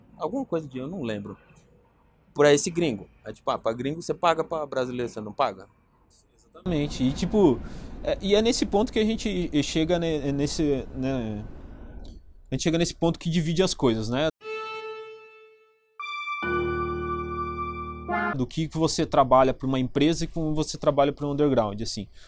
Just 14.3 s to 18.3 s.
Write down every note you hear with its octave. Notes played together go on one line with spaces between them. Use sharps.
A4
D6
D#1 F#6
G#3 F4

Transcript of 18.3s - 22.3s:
Do que você trabalha para uma empresa e como você trabalha para um underground, assim.